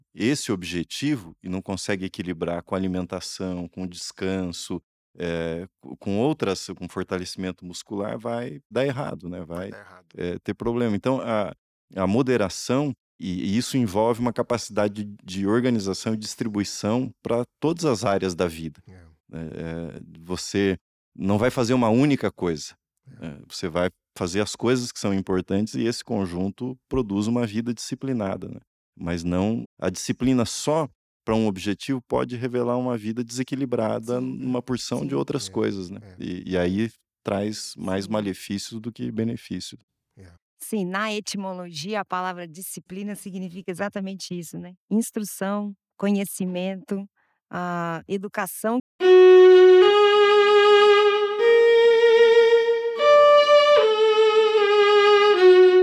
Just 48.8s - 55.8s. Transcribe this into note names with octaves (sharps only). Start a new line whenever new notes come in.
F#4
G#4
A#4
D5
A4
G#4
F#4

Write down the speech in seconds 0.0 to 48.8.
esse objetivo e não consegue equilibrar com alimentação, com descanso, é, com outras, com fortalecimento muscular, vai dar errado, né? Vai errado. É, ter problema. Então, a, a moderação e, isso envolve uma capacidade de, de organização e distribuição para todas as áreas da vida. É. Né, é, você não vai fazer uma única coisa. É. é. você vai fazer as coisas que são importantes e esse conjunto produz uma vida disciplinada. Né? Mas não a disciplina só para um objetivo pode revelar uma vida desequilibrada Sim. numa porção Sim. de outras é. coisas, né? É. E, e, aí traz mais malefícios do que benefícios. Sim, na etimologia, a palavra disciplina significa exatamente isso, né? Instrução, conhecimento, a educação